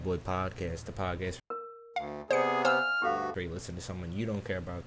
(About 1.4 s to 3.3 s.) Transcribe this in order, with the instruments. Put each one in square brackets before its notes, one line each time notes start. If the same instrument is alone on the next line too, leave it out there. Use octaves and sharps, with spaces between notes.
[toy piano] A#4
[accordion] D2 [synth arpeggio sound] F5
[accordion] C3 B3 [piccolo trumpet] G#4 [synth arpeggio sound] C5 C#7 [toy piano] D5
[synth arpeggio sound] C5 E6 [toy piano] F5 G#5 [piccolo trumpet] F6
[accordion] D2 G2 F#4 [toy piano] G4 A4 F5